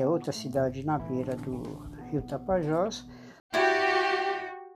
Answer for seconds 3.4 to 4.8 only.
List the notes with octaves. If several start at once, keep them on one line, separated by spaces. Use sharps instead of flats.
E4 F#4 G4 D5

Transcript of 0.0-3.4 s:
é outra cidade na beira do rio Tapajós,